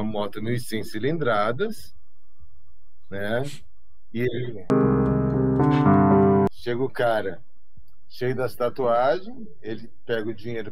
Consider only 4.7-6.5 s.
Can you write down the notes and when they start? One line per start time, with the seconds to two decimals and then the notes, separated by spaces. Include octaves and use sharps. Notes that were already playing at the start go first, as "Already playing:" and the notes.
Already playing: C3 D#3 G#3
4.83 C2
5.08 D#3
5.34 C3
5.59 D3
5.86 G2
6.11 G3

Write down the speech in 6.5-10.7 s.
chega o cara cheio das tatuagens, ele pega o dinheiro